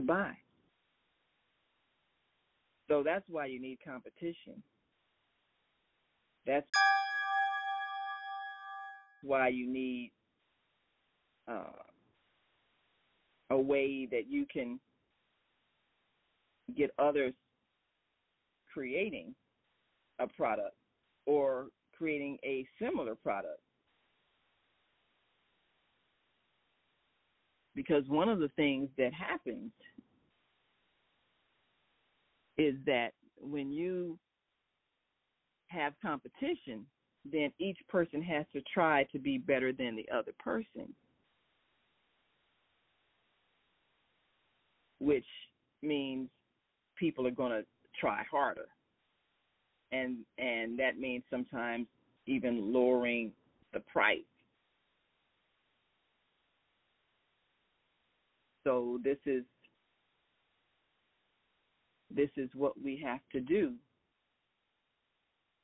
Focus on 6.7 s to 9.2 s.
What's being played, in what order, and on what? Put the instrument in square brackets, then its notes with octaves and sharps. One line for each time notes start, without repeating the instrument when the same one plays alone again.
[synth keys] G5 D6 G#6